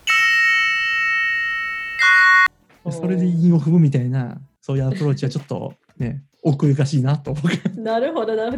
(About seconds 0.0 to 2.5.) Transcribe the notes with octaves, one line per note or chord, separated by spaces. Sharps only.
E6 A#6 C#7 E7 F#7
C#6 F#6 A#6 C7